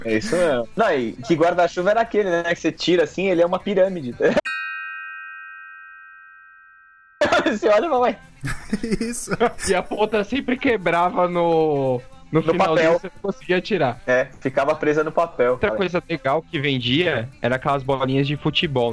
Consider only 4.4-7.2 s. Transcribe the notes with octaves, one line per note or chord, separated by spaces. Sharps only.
E6 F#6 G6 A#6 D#7 F7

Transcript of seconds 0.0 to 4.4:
É isso mesmo. Não, e que guarda-chuva era aquele, né? Que você tira assim, ele é uma pirâmide.